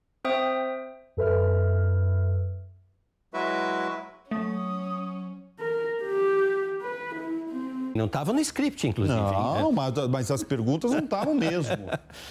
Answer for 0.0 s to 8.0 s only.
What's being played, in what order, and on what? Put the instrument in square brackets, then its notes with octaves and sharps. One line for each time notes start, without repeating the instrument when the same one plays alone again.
[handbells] C4 C5 E5 G5 D#6
[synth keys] F#2 A4 B4 E5 F6
[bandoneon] F#3 G#3 E4 F#4 B4 E5
[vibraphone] F#3 [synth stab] A3 [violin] C#4 [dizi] D#6
[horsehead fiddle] A#4
G4
B4
E4
C4